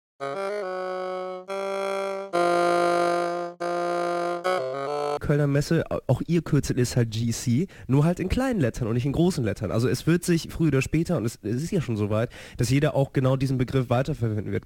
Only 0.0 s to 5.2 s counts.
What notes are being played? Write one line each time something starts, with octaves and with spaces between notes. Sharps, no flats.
C#3
G3
G#3
F#3
G3
F3
F3
F#3
C3
C#3
D3